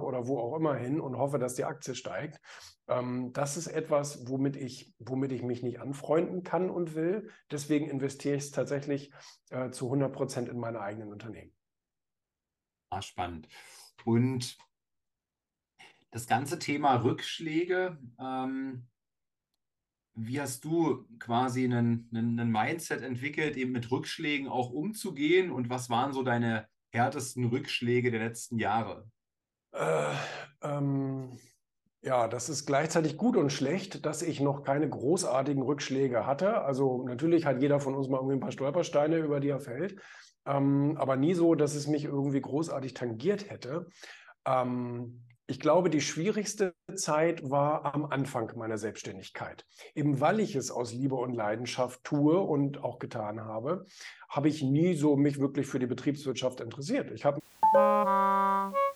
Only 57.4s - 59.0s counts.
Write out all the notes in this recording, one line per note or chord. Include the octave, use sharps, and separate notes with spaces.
A5
G#3 C#5
G3
C#5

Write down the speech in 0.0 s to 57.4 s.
oder wo auch immer hin und hoffe, dass die Aktie steigt. Ähm, das ist etwas, womit ich, womit ich mich nicht anfreunden kann und will. Deswegen investiere ich es tatsächlich äh, zu 100 Prozent in meine eigenen Unternehmen. Ah, spannend. Und das ganze Thema Rückschläge, ähm, wie hast du quasi einen, einen, einen, Mindset entwickelt, eben mit Rückschlägen auch umzugehen? Und was waren so deine härtesten Rückschläge der letzten Jahre? Äh, ähm, Ja, das ist gleichzeitig gut und schlecht, dass ich noch keine großartigen Rückschläge hatte. Also natürlich hat jeder von uns mal irgendwie ein paar Stolpersteine, über die er fällt, ähm, aber nie so, dass es mich irgendwie großartig tangiert hätte. Ähm, ich glaube, die schwierigste Zeit war am Anfang meiner Selbstständigkeit. Eben weil ich es aus Liebe und Leidenschaft tue und auch getan habe, habe ich nie so mich wirklich für die Betriebswirtschaft interessiert. Ich habe